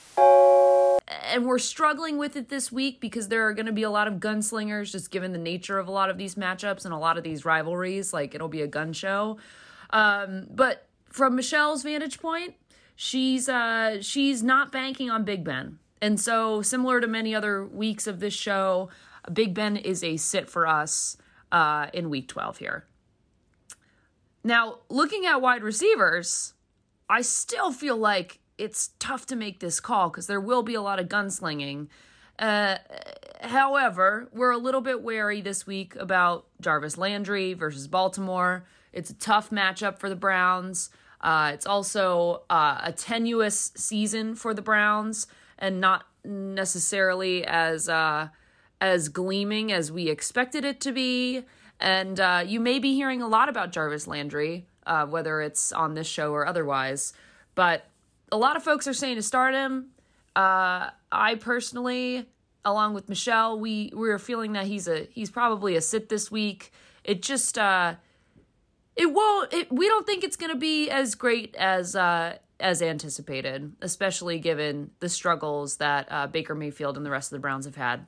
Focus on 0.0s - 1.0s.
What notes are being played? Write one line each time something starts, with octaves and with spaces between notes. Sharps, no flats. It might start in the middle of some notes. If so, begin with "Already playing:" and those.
F#4 C#5 F5 G#5